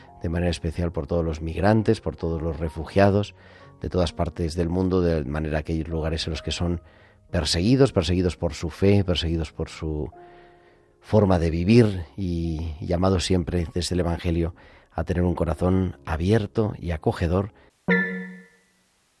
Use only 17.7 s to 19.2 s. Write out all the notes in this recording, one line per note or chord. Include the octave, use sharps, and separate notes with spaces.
F#3 A#4 A6 B6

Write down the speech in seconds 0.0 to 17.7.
de manera especial por todos los migrantes, por todos los refugiados, de todas partes del mundo, de manera que hay lugares en los que son perseguidos, perseguidos por su fe, perseguidos por su forma de vivir y llamados siempre desde el Evangelio a tener un corazón abierto y acogedor,